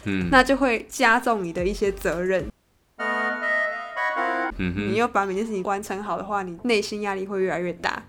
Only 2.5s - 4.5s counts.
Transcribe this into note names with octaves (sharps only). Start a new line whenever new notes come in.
A3 B3 D#5 F#5 F6
D#5 E5
F5
C#5 D#5 F#5 B5 C#6
C4 E4 F4 A#4 F5 F#5